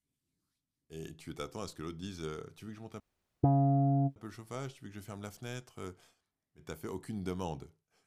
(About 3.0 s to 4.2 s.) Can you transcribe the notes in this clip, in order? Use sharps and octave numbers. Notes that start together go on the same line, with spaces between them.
C#3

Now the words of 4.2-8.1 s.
peu le chauffage? Tu veux que je ferme la fenêtre? Euh, Mais tu n'as fait aucune demande.